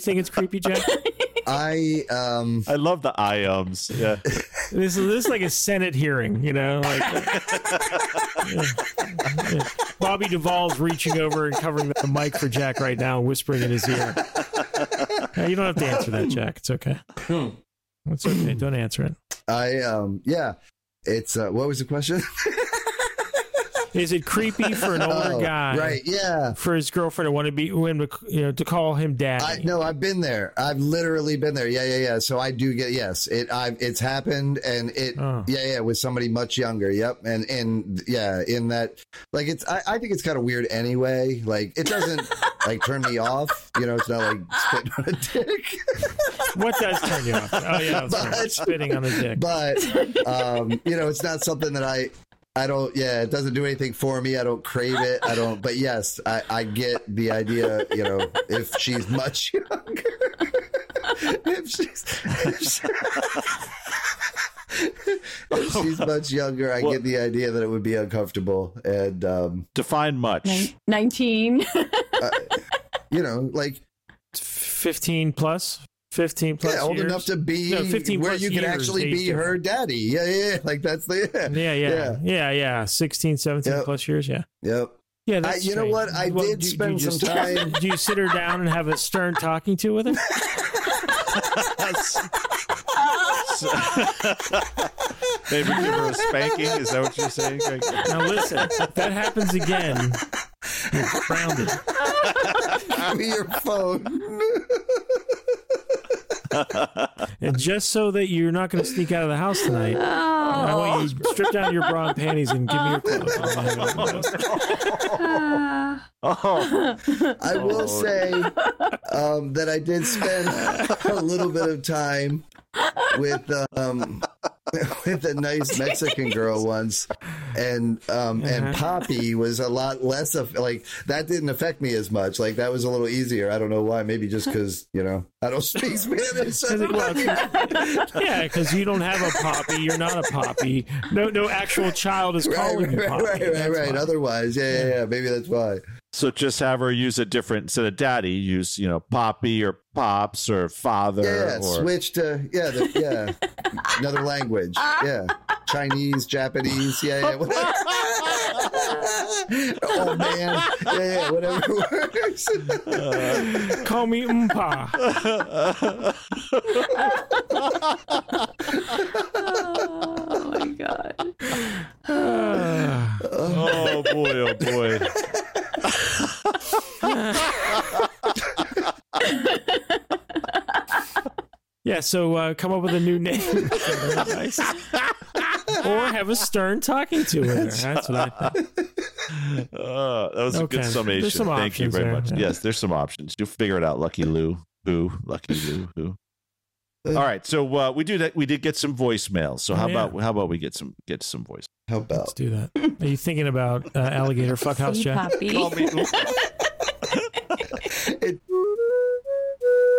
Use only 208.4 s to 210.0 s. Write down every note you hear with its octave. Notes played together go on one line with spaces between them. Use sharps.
F#4
G#4
A#4
B4
C#5
B4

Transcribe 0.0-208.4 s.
think it's creepy, Jack? I um I love the I ums. Yeah. This is this is like a Senate hearing, you know, like Yeah. Yeah. Bobby Duvall's reaching over and covering the mic for Jack right now, and whispering in his ear. Yeah, you don't have to answer that, Jack. It's okay. It's okay. Don't answer it. I um yeah. It's uh what was the question? Is it creepy for an older Oh, guy, Right, yeah. for his girlfriend to want to be, him to, you know, to call him daddy? I no, I've been there. I've literally been there. Yeah, yeah, yeah. So I do get yes. It I've it's happened and it Oh. yeah, yeah, with somebody much younger. Yep. And and yeah, in that like it's I, I think it's kind of weird anyway. Like it doesn't like turn me off. You know, it's not like spitting on a dick. What does turn you off? Oh yeah. But- spitting on the dick. but um, you know, it's not something that I I don't yeah, it doesn't do anything for me. I don't crave it. I don't but yes, I, I get the idea, you know, if she's much younger. if she's if, she- if she's much younger, I get the idea that it would be uncomfortable. And um, Define much. Nin- 19. you know, like Fifteen plus, fifteen plus. yeah, old years? enough to be No, 15 where you can actually be difference. her daddy. Yeah, yeah, yeah. Like that's the Yeah, yeah, yeah, yeah, 16, 17 Yep. plus years. Yeah, Yep. yeah. I, That's you know what? I Well, did do- do spend you some just- time. Do you sit her down and have a stern talking to with her? Maybe give her a spanking. Is that what you're saying? Greg? Now listen, if that happens again, you're grounded. Give me your phone. And just so that you're not going to sneak out of the house tonight, I Oh. want you to strip down your bra and panties and give me your clothes. House. Oh, I will Oh. say um, that I did spend a little bit of time with um, with a nice Mexican girl once, and um, and Uh-huh. Poppy was a lot less of like that. Didn't affect me as much. Like that was a little easier. I don't know why. Maybe just because you know I don't speak Spanish. 'Cause it- well, it's- yeah, because you don't have a poppy. You're not a poppy. No, no actual child is Right, calling right, you poppy. right, right, That's right. why. Otherwise, yeah, yeah, yeah. Maybe that's why. So just have her use a different instead of daddy. Use you know poppy or pops or father. Yeah, yeah. or, Switch to yeah, the, yeah, another language. Yeah, Chinese, Japanese. Yeah, yeah. Whatever. oh man, yeah, yeah. Whatever works. Uh, call me Mpa. oh my god. Oh boy, oh boy. yeah, so uh, come up with a new name. Nice. or have a stern talking to her. That's what I think. Uh, that was a Okay. good summation. Thank you very there, much. yeah. Yes, there's some options. You figure it out, Lucky Lou. Who? Lucky Lou. Who? All right, so uh, we do that. We did get some voicemails. So how Oh, yeah. about how about we get some get some voice? How about Let's do that. Are you thinking about uh, alligator fuckhouse, Hey, Jack? Poppy. It